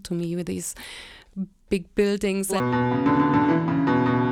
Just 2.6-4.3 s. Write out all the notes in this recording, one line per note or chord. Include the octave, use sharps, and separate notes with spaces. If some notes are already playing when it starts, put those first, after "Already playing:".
Already playing: B2
B2
C#3
D3
D3
D3
E3
C#3
B2
B2